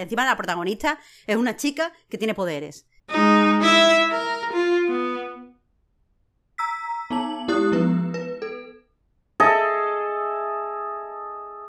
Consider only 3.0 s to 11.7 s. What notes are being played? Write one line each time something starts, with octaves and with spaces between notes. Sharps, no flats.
G#3 D#4
E4 E5
A#4
F4
B3
A#5 E6 B6
B3 D#4 A5 F#7
G#3 E4 G4 D#6 F#6
F3 B3 B4
B4
A4
G#4 A4 D#5 E5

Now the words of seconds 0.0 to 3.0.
Y encima la protagonista es una chica que tiene poderes.